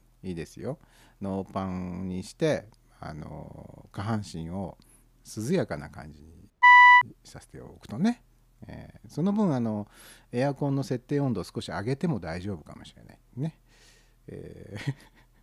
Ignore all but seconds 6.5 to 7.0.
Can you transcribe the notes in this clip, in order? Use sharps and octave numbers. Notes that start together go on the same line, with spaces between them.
B5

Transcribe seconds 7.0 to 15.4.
させておくとね、えーその分あのエアコンの設定温度を少し上げても大丈夫かもしれないね、えー